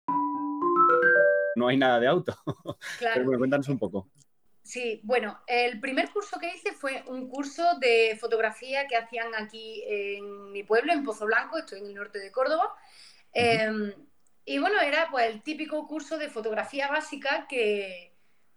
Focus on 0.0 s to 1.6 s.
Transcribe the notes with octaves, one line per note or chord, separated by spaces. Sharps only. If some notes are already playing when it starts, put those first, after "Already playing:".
D4 B5
D4
F4 C6
E6
B4 F6
G6
D5